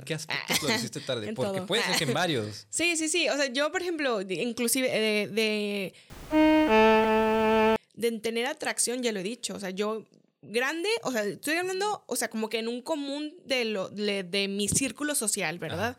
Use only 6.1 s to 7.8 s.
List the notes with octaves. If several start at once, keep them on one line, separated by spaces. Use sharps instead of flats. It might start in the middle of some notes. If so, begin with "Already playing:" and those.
D#4
A3
A3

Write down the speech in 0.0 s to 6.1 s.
¿En qué aspecto floreciste tarde? Porque puede ser que en varios. Sí, sí, sí. O sea, yo, por ejemplo, inclusive de, de,